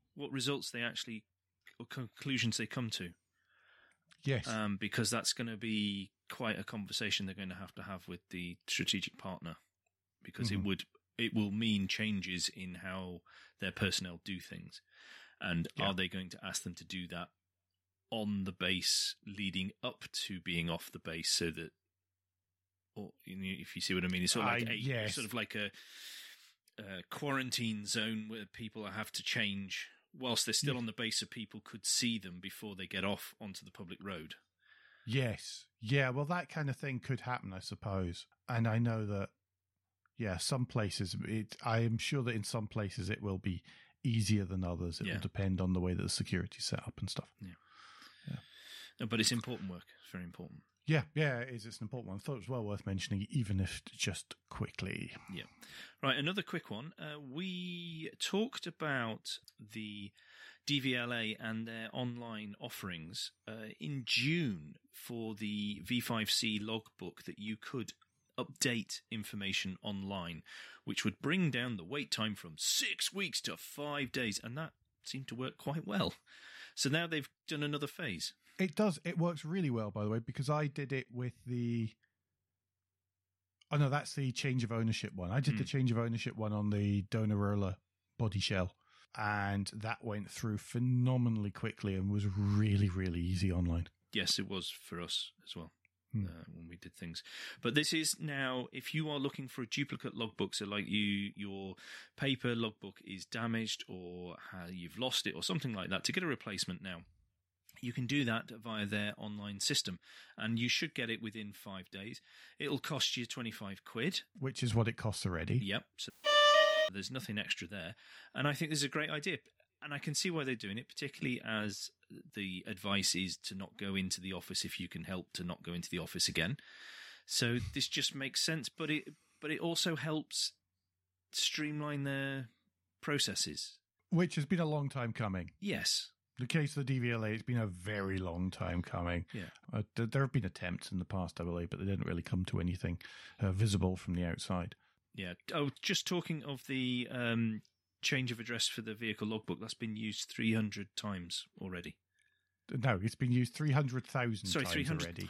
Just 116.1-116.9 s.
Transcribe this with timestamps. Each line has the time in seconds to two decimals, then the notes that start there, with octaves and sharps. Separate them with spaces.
116.26 D5
116.54 D#5